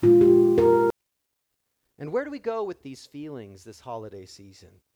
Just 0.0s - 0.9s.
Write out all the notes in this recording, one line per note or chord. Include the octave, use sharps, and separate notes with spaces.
A#2 G#3 F4
G4
A#4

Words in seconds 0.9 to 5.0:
And where do we go with these feelings this holiday season?